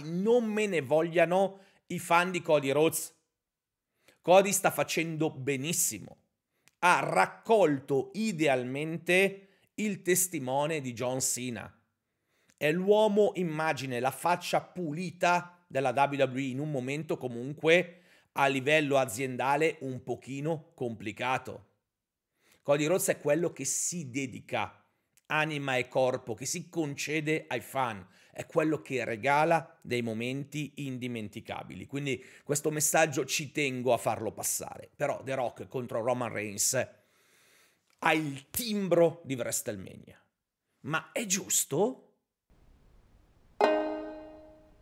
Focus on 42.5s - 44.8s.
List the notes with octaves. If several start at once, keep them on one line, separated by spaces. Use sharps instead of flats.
D#4 G#4